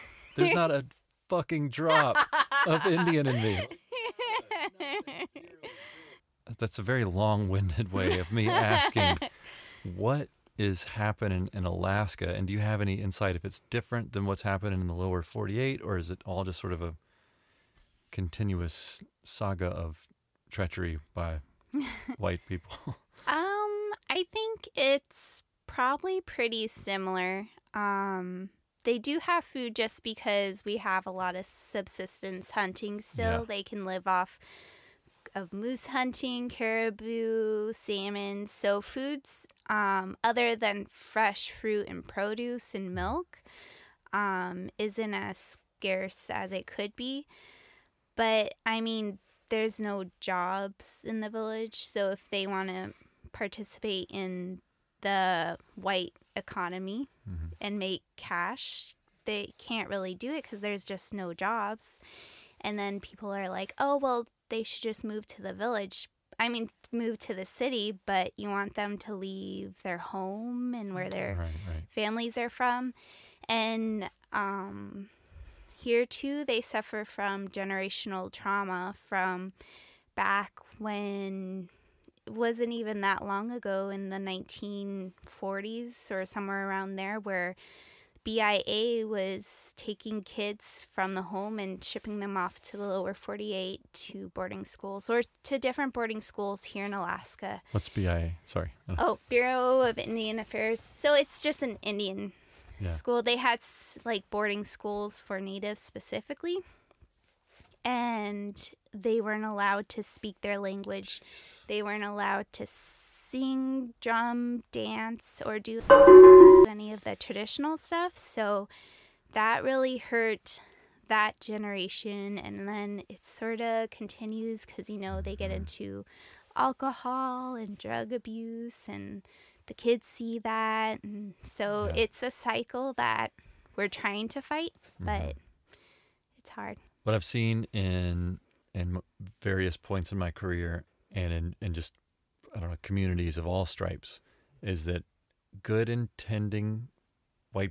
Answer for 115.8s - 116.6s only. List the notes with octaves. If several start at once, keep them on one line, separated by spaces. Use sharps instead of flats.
C#5 C6
F#4
F#4
F4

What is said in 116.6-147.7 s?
any of the traditional stuff. So that really hurt that generation. And then it sort of continues because, you know, they get mm-hmm. into alcohol and drug abuse, and the kids see that. And so Yeah. it's a cycle that we're trying to fight, but mm-hmm. it's hard. what I've seen in in various points in my career and in, in just I don't know communities of all stripes is that good intending white